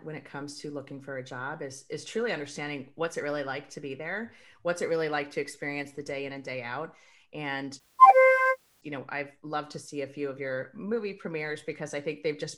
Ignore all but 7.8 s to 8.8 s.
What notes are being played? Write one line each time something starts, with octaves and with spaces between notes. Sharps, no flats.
C6
G5
C5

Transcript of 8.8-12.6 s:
you know, I've loved to see a few of your movie premieres because I think they've just